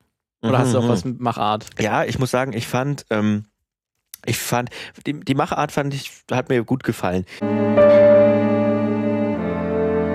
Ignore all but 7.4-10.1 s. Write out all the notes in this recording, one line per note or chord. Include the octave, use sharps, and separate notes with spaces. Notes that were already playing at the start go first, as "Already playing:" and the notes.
Already playing: A2 G#3 D4
D5
F2 D3 F3 A3